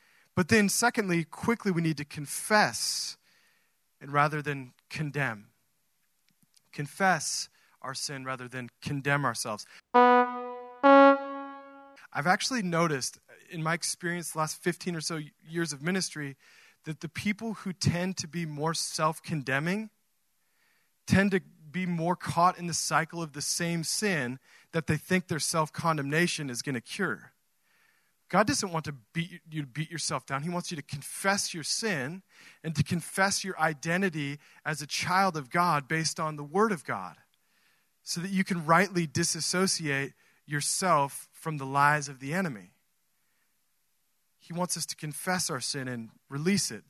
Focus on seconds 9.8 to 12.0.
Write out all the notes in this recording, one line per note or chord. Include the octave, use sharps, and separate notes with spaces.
B3
C#4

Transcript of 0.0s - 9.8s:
But then, secondly, quickly we need to confess and rather than condemn. Confess our sin rather than condemn ourselves.